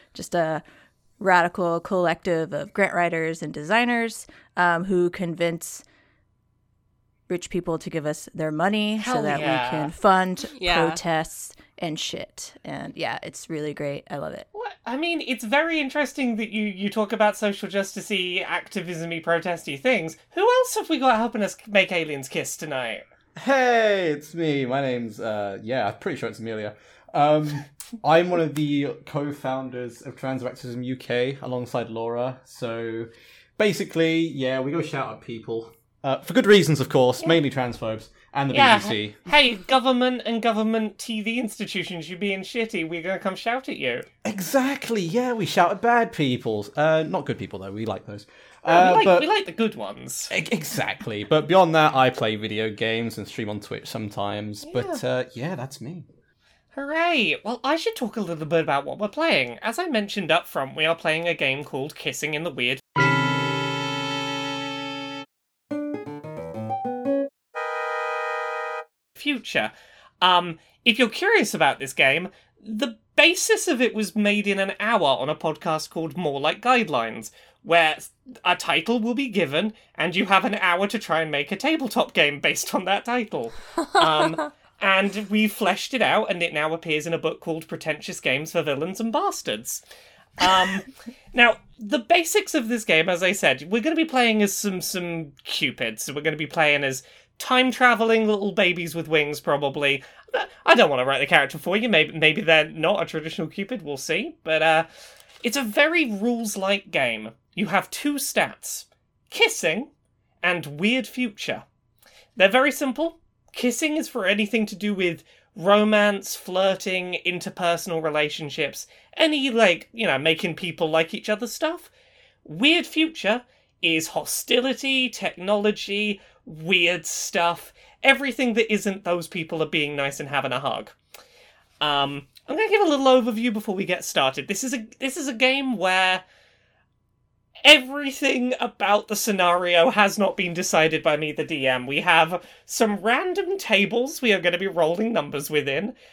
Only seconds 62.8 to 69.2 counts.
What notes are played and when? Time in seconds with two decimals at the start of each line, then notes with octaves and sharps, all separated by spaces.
62.96 C3 D#3 C#4 A4 B5 F6 B6
65.71 D4
65.94 G#4
66.06 D3
66.24 D#3
66.37 E2
66.54 A2
66.70 G5
66.85 B3
67.05 C#4
67.55 A#4 B4 D#5 G5 G#5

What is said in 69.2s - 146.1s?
Future. Um, if you're curious about this game, the basis of it was made in an hour on a podcast called More Like Guidelines, where a title will be given, and you have an hour to try and make a tabletop game based on that title. Um, and we fleshed it out, and it now appears in a book called Pretentious Games for Villains and Bastards. Um, now, the basics of this game, as I said, we're going to be playing as some some cupids. So we're going to be playing as time traveling little babies with wings, probably. I don't want to write the character for you. Maybe maybe they're not a traditional cupid. We'll see. But uh, it's a very rules like game. You have two stats: kissing and weird future. They're very simple. Kissing is for anything to do with romance, flirting, interpersonal relationships, any, like, you know, making people like each other stuff. Weird Future is hostility, technology, weird stuff, everything that isn't those people are being nice and having a hug. Um, I'm going to give a little overview before we get started. This is a this is a game where everything about the scenario has not been decided by me, the DM. We have some random tables we are going to be rolling numbers within,